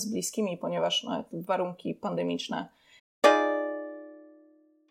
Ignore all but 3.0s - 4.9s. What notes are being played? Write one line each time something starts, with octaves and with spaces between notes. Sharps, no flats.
D#4 F4 G#4 D5